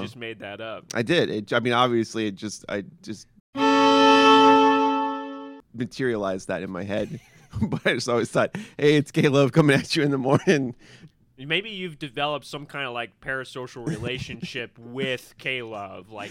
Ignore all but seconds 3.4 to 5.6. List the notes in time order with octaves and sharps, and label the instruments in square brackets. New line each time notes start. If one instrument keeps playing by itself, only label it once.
[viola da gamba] C#4 A4